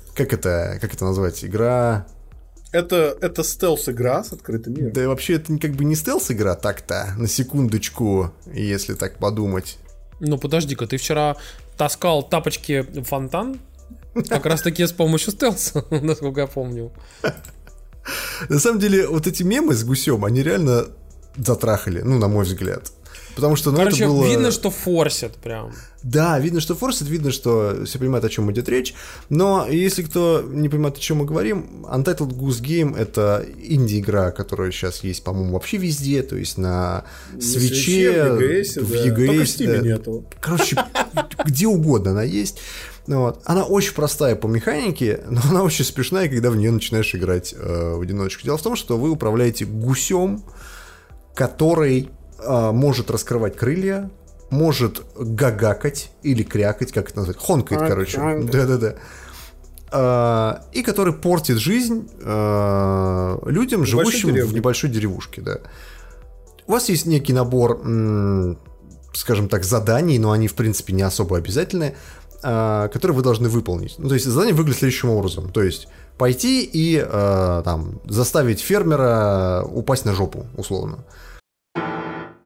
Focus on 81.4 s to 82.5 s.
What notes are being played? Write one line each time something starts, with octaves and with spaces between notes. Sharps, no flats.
F1 A#1 D#2 E3 A4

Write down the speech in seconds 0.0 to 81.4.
Как это, как это назвать? Игра... Это, это стелс-игра с открытым миром. Да вообще это как бы не стелс-игра так-то, на секундочку, если так подумать. Ну подожди-ка, ты вчера таскал тапочки в фонтан? Как раз таки с помощью стелса, насколько я помню. На самом деле, вот эти мемы с гусем, они реально затрахали, ну, на мой взгляд. Потому что, ну, Короче, это было... видно, что форсят прям. Да, видно, что форсит, видно, что все понимают, о чем идет речь. Но если кто не понимает, о чем мы говорим, Untitled Goose Game это инди-игра, которая сейчас есть, по-моему, вообще везде, то есть на свече, в EGS, в да. EGS, Только в Steam да. нету. Короче, где угодно она есть. Ну Вот. Она очень простая по механике, но она очень смешная, когда в нее начинаешь играть э, в одиночку. Дело в том, что вы управляете гусем, который может раскрывать крылья, может гагакать или крякать, как это назвать, хонкать, А, короче. а, Да-да-да. А, и который портит жизнь э, людям, живущим в небольшой деревушке, да. У вас есть некий набор, скажем так, заданий, но они, в принципе, не особо обязательные, а, которые вы должны выполнить. Ну, то есть задание выглядит следующим образом. То есть пойти и там, заставить фермера упасть на жопу, условно.